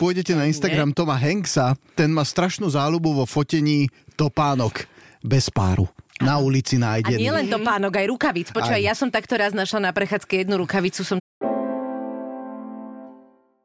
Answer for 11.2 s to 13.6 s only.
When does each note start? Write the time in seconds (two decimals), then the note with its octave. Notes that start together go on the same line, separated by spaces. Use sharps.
11.41 A3 C4 C#4 E4 G4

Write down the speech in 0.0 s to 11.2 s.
pôjdete na Instagram. Toma Hanksa, ten má strašnú záľubu vo fotení topánok bez páru na ulici nájdený. A nie len to pánok, aj rukavic. Počúvaj, ja som takto raz našla na prechádzke jednu rukavicu, som